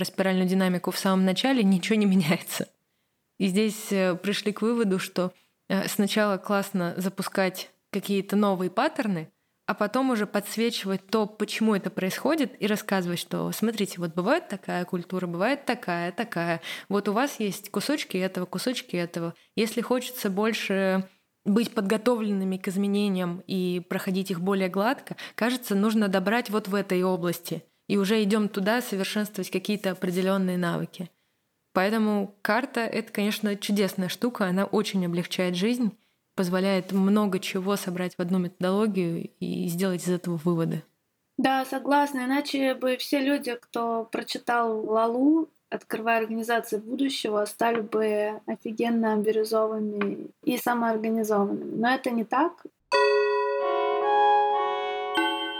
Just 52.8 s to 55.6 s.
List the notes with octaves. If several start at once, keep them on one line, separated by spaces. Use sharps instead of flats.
G#4 C#5 B5
F4 F#4
G#5
F#4
E4 G7